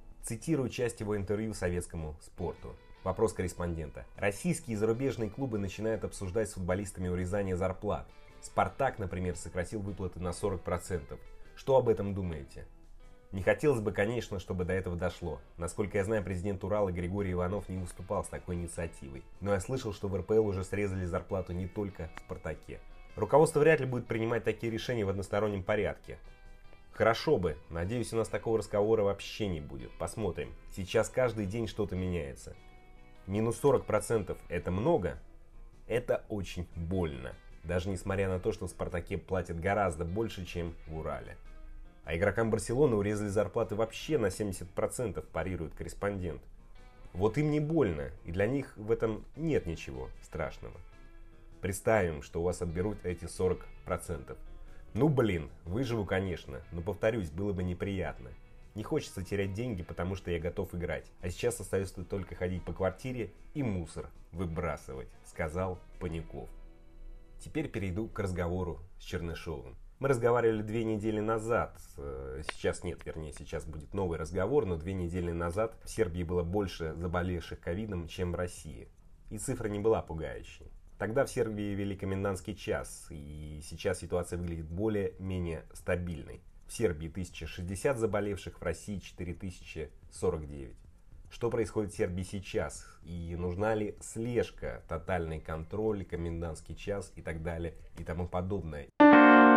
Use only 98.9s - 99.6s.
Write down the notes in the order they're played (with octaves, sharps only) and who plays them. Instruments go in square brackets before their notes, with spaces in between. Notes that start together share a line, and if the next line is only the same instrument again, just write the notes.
[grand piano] D4
[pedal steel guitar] A#3 F#4 C5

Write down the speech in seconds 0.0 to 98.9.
Цитирую часть его интервью советскому спорту. Вопрос корреспондента. Российские и зарубежные клубы начинают обсуждать с футболистами урезание зарплат. «Спартак», например, сократил выплаты на 40%. Что об этом думаете? Не хотелось бы, конечно, чтобы до этого дошло. Насколько я знаю, президент Урала Григорий Иванов не выступал с такой инициативой. Но я слышал, что в РПЛ уже срезали зарплату не только в «Спартаке». Руководство вряд ли будет принимать такие решения в одностороннем порядке. Хорошо бы. Надеюсь, у нас такого разговора вообще не будет. Посмотрим. Сейчас каждый день что-то меняется. Минус 40% это много? Это очень больно. Даже несмотря на то, что в «Спартаке» платят гораздо больше, чем в Урале. А игрокам Барселоны урезали зарплаты вообще на 70%, парирует корреспондент. Вот им не больно, и для них в этом нет ничего страшного. Представим, что у вас отберут эти 40%. Ну блин, выживу, конечно, но повторюсь, было бы неприятно. Не хочется терять деньги, потому что я готов играть. А сейчас остается только ходить по квартире и мусор выбрасывать, сказал Паников. Теперь перейду к разговору с Чернышовым. Мы разговаривали две недели назад, э, сейчас нет, вернее, сейчас будет новый разговор, но две недели назад в Сербии было больше заболевших ковидом, чем в России. И цифра не была пугающей. Тогда в Сербии вели комендантский час, и сейчас ситуация выглядит более-менее стабильной. В Сербии 1060 заболевших, в России 4049. Что происходит в Сербии сейчас? И нужна ли слежка, тотальный контроль, комендантский час и так далее и тому подобное?